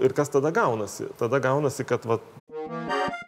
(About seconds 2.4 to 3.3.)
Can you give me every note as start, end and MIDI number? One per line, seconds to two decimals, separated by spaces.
2.50 2.66 51
2.67 2.87 52
2.67 2.87 58
2.88 3.08 61
2.88 3.08 66
2.88 3.08 68
2.88 3.08 74
2.88 3.08 82
2.88 3.08 91
3.10 3.21 77